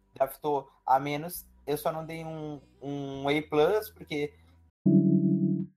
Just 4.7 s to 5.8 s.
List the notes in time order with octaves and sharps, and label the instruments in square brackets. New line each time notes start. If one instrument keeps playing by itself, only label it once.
[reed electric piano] D3 F#3 G3 C#4 D4 E4